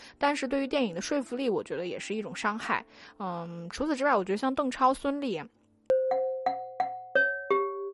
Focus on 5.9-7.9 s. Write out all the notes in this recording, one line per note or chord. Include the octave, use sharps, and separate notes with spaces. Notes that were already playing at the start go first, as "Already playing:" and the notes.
Already playing: C5
F#5
F#5
F#5
C#5
G4